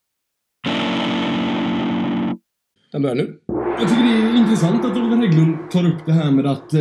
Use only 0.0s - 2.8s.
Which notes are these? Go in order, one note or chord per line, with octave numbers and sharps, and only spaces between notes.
F#3 A#3 C#4 D4 E4